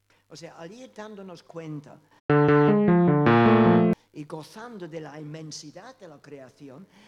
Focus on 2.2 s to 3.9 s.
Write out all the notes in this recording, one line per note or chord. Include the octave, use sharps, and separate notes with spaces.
D3
D3
G#3
F3
D3
A#2
A3
F3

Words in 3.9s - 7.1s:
y gozando de la inmensidad de la creación,